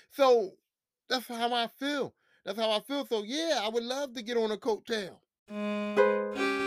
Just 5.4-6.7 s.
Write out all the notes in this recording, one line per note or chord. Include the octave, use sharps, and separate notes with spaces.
G#3
G#4 B4 C5
C#4 G4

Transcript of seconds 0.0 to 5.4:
So that's how I feel. That's how I feel. So yeah, I would love to get on a coattail.